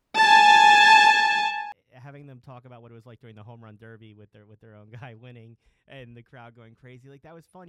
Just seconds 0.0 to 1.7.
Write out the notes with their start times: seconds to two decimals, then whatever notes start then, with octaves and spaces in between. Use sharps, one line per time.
0.19 G#5 A5